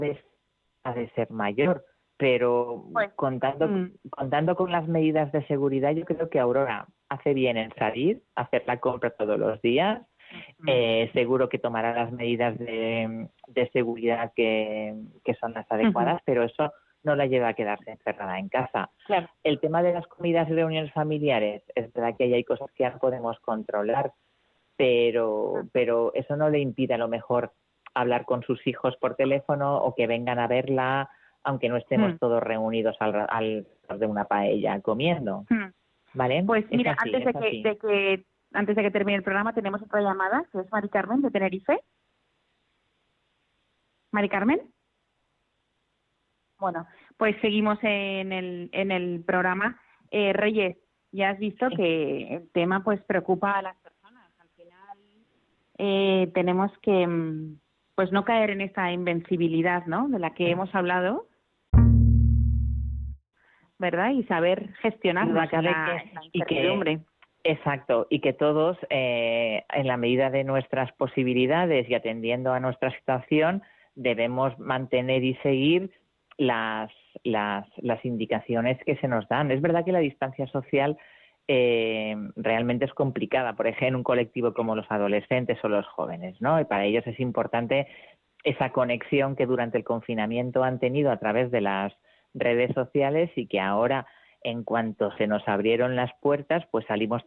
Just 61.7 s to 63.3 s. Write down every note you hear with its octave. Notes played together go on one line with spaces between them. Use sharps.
C#2 A2 A#3